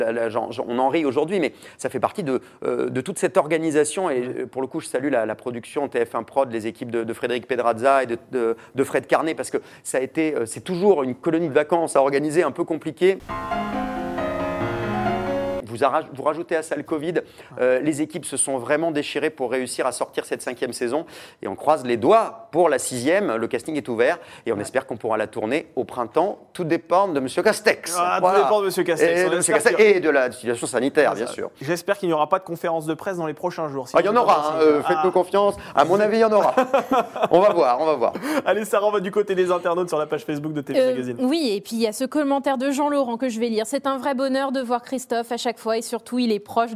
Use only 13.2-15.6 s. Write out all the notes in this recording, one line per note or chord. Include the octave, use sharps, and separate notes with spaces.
C2 C6
G#3 F5
C4 F#5
F3
F#2 D#5
F#2
A#2
G#3
F#5
F#3 F5
C#4